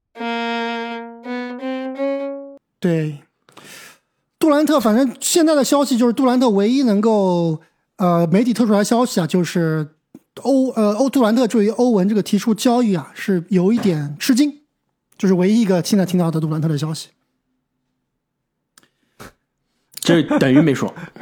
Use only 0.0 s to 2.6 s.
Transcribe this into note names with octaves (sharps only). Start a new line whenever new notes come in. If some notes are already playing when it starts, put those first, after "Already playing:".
A#3
B3
C4
C#4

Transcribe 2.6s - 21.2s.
对，杜兰特，反正现在的消息就是杜兰特唯一能够呃媒体透出来消息啊，就是欧呃欧杜兰特对于欧文这个提出交易啊是有一点吃惊，就是唯一一个现在听到的杜兰特的消息。这等于没说。